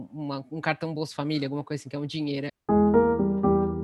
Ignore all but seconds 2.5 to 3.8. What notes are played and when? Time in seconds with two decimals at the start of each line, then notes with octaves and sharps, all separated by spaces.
2.68 E2 E3 G#3 G#4
2.94 A#3 A#4
3.19 G3 G4
3.43 E2 E3 G3 G4